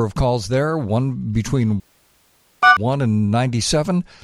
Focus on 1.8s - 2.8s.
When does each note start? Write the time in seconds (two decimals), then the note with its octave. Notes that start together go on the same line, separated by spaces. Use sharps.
2.63 F#5 D6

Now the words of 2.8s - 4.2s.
1 and 97.